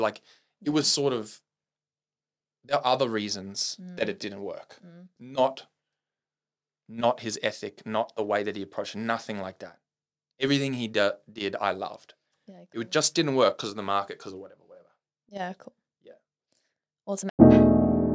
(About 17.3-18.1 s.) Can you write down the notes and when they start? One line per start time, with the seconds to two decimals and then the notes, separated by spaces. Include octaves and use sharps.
17.39 E1 E2 B2 A3 D#4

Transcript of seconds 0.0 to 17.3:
Like it was sort of there are other reasons that it didn't work. Mm. Not not his ethic, not the way that he approached, nothing like that. Everything he do, did, I loved. Yeah, It just didn't work because of the market, because of whatever, whatever. yeah, cool. Yeah. awesome.